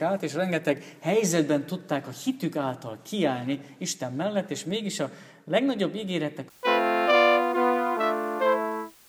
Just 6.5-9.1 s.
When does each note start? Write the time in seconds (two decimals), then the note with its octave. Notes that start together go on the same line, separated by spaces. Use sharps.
6.64 A3 C4 F4 B4
7.08 B3 F4 D5
7.52 B3 F4
7.96 A3 D4 F4 E5
8.40 A3 E4 C5